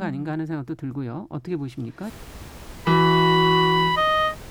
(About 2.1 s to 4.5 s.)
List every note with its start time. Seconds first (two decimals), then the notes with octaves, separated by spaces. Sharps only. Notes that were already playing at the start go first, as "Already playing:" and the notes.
2.87 E3 F#4 B5
3.97 D#5